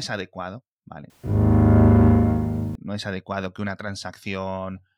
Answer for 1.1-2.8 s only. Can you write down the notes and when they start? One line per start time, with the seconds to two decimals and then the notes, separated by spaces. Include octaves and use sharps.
1.27 G#1 D#2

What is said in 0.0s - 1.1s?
es adecuado, ¿vale?